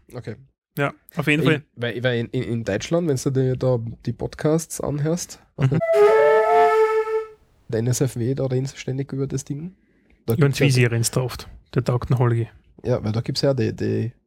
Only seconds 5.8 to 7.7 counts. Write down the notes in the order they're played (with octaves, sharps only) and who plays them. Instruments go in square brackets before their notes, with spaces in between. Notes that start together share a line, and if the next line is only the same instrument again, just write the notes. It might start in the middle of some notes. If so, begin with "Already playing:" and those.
Already playing: [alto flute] E5
[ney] G#4
[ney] A4 [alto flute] C#5
[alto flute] D5
D#5
E5
F5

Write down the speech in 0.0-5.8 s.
Okay. Ja, auf jeden Fall. In, weil, weil in, in, Deutschland, wenn du dir da die Podcasts anhörst, Mhm.